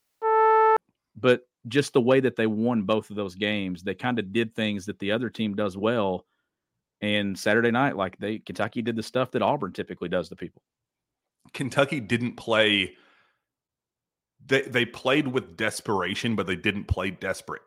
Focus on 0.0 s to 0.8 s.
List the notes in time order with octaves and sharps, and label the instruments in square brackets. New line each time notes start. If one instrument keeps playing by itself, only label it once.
[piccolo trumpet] A4